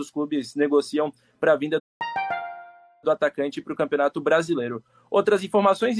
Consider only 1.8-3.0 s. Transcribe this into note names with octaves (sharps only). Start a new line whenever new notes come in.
A#5
G5
F5